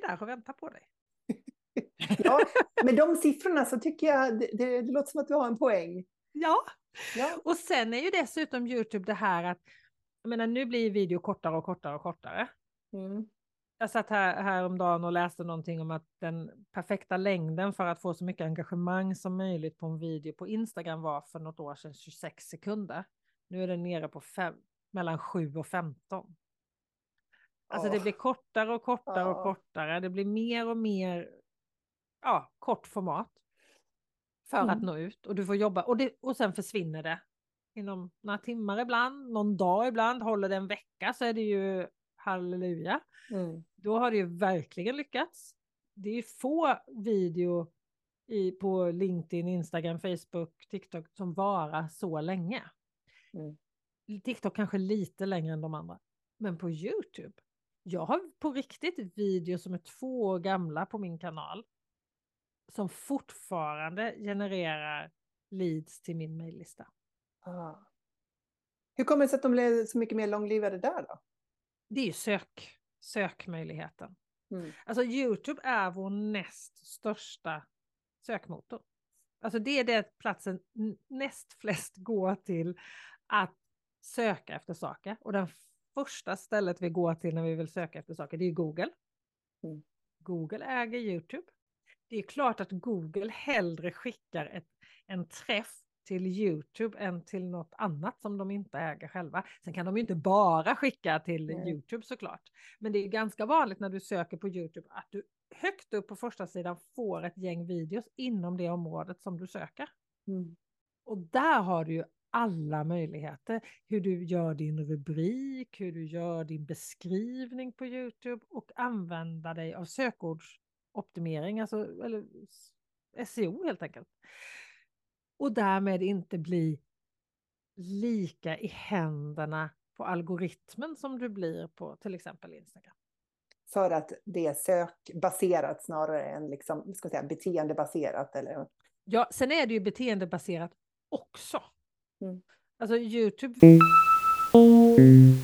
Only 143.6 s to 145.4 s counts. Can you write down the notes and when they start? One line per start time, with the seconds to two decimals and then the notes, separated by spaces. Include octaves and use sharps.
143.63 E3
143.81 E6
144.55 A#3
144.98 C3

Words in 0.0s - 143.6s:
där och väntar på dig. ja, med de siffrorna så tycker jag det, det, det låter som att du har en poäng. Ja. ja, och sen är ju dessutom YouTube det här att, jag menar nu blir video kortare och kortare och kortare. Mm jag satt här, häromdagen och läste någonting om att den perfekta längden för att få så mycket engagemang som möjligt på en video på Instagram var för något år sedan 26 sekunder. Nu är den nere på fem, mellan 7 och 15. Alltså oh. det blir kortare och kortare oh. och kortare. Det blir mer och mer ja, kort format för mm. att nå ut och du får jobba och, det, och sen försvinner det inom några timmar ibland, någon dag ibland, håller det en vecka så är det ju halleluja. Mm. Då har det ju verkligen lyckats. Det är få video i, på LinkedIn, Instagram, Facebook, TikTok som varar så länge. Mm. TikTok kanske lite längre än de andra. Men på YouTube, jag har på riktigt videos som är två år gamla på min kanal som fortfarande genererar leads till min mejllista. Ah. Hur kommer det sig att de blev så mycket mer långlivade där då? det är ju sök, sökmöjligheten. Mm. Alltså YouTube är vår näst största sökmotor. Alltså det är det platsen näst flest går till att söka efter saker. Och den första stället vi går till när vi vill söka efter saker, det är Google. Mm. Google äger YouTube. Det är klart att Google hellre skickar ett, en träff till YouTube än till något annat som de inte äger själva. Sen kan de ju inte bara skicka till mm. YouTube såklart. Men det är ganska vanligt när du söker på YouTube att du högt upp på första sidan får ett gäng videos inom det området som du söker. Mm. Och där har du ju alla möjligheter. Hur du gör din rubrik, hur du gör din beskrivning på YouTube och använda dig av sökordsoptimering, alltså eller SEO helt enkelt och därmed inte bli lika i händerna på algoritmen som du blir på till exempel Instagram. För att det är sökbaserat snarare än liksom, ska säga, beteendebaserat? Eller? Ja, sen är det ju beteendebaserat också. Mm. Alltså Youtube